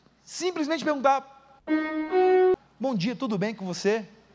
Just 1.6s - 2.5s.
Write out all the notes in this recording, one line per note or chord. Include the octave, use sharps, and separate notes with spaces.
D#4
F#4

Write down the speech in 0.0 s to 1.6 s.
simplesmente perguntar: